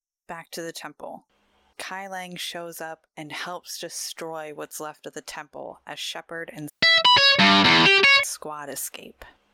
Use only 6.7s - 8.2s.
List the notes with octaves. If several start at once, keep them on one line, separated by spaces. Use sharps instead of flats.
E5
B5
C#5
G2
E2
G4
C#5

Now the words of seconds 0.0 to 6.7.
back to the temple. Kai Leng shows up and helps destroy what's left of the temple as Shepard and